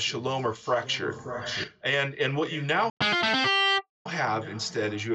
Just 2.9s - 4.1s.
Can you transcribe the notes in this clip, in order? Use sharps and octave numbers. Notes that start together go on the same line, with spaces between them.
G#3
F4
A3
C4
G4